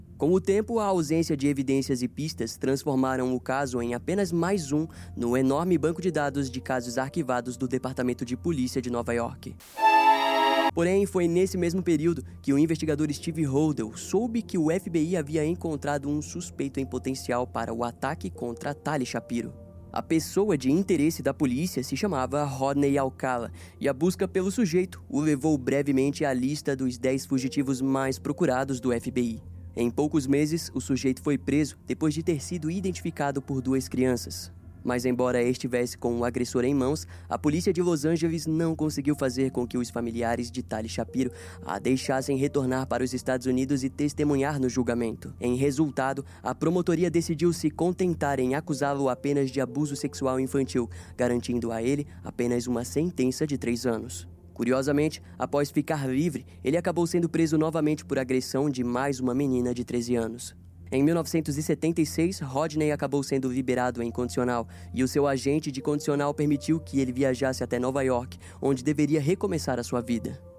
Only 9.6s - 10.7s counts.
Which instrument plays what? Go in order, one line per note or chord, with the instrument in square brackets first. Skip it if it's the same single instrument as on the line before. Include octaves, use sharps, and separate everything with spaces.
[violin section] C#4 E4 G#4 A5
A#5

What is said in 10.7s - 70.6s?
Porém, foi nesse mesmo período que o investigador Steve Holdell soube que o FBI havia encontrado um suspeito em potencial para o ataque contra Tali Shapiro. A pessoa de interesse da polícia se chamava Rodney Alcala, e a busca pelo sujeito o levou brevemente à lista dos 10 fugitivos mais procurados do FBI. Em poucos meses, o sujeito foi preso depois de ter sido identificado por duas crianças. Mas, embora estivesse com o agressor em mãos, a polícia de Los Angeles não conseguiu fazer com que os familiares de Tali Shapiro a deixassem retornar para os Estados Unidos e testemunhar no julgamento. Em resultado, a promotoria decidiu se contentar em acusá-lo apenas de abuso sexual infantil, garantindo a ele apenas uma sentença de três anos. Curiosamente, após ficar livre, ele acabou sendo preso novamente por agressão de mais uma menina de 13 anos. Em 1976, Rodney acabou sendo liberado em condicional e o seu agente de condicional permitiu que ele viajasse até Nova York, onde deveria recomeçar a sua vida.